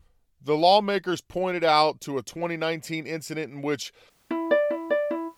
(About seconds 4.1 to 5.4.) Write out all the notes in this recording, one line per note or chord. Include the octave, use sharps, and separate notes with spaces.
E4
D5
E4
D5
E4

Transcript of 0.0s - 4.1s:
The lawmakers pointed out to a 2019 incident in which